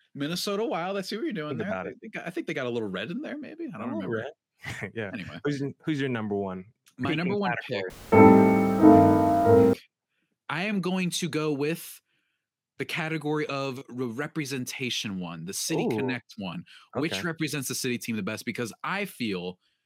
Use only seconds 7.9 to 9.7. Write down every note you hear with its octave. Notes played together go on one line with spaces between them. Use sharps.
A2 G3 C4 D#4 A4
G2 D#3 A3 C4 D#4
A2 G3 C4 A#4